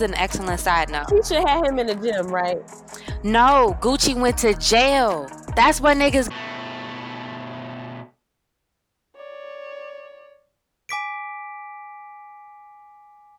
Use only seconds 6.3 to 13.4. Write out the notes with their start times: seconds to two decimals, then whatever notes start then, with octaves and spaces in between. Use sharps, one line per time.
6.31 B2 A3
9.16 C#5 D5
10.89 G#5 D6 B6 D7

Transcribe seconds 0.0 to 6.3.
an excellent side note. He should have him in the gym, right? No, Gucci went to jail. That's where niggas